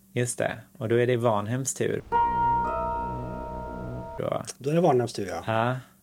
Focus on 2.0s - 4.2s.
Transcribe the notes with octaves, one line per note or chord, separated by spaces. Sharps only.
B1 A#4 C6
D#5 E5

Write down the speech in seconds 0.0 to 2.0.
just det. Och då är det Vanhems tur.